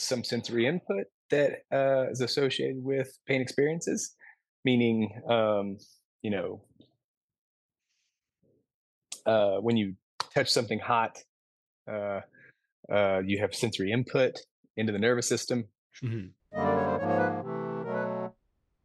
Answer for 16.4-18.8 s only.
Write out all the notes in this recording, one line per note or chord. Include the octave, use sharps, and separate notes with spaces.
F#2 D3 G3 A#3 D#5
D5
C#5
C5
G#2 F3 A#3 C#5
C#5
B4
C3 E3 A3
B2 F#3 A3 A#4
B4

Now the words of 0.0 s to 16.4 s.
some sensory input that uh, is associated with pain experiences, meaning, um, you know, uh, when you touch something hot, uh, uh, you have sensory input into the nervous system. Mm-hmm.